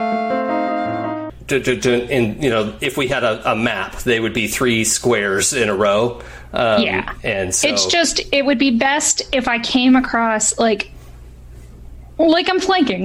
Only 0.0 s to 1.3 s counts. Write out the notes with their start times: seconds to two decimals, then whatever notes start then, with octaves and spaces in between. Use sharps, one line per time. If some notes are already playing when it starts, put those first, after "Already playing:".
Already playing: A3 F5
0.12 A3
0.30 C4
0.49 D#4 F5
0.67 D#4
0.85 A2
1.04 D#4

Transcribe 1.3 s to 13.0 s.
in you know, if we had a, a map, they would be three squares in a row. Um, Yeah. and so It's just it would be best if I came across like like I'm flanking.